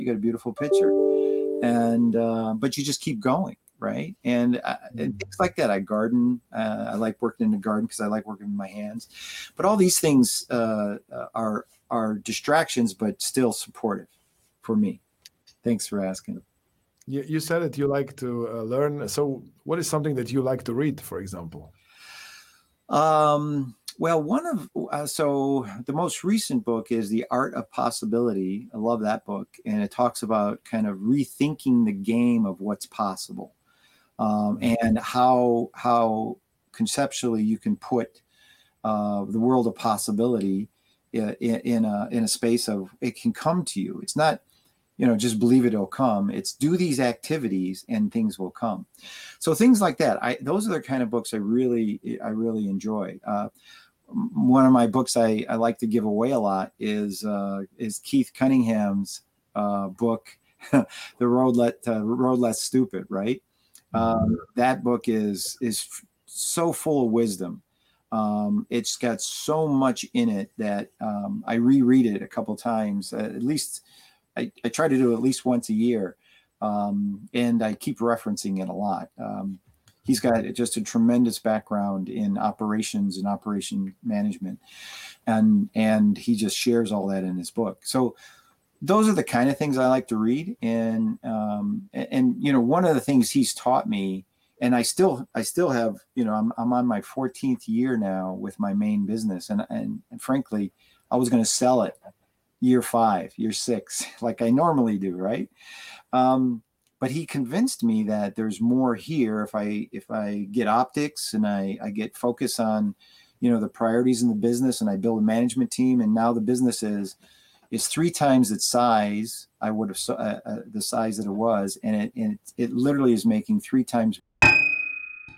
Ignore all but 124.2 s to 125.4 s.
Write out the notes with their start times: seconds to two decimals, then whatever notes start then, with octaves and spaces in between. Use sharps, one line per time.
124.42 D#7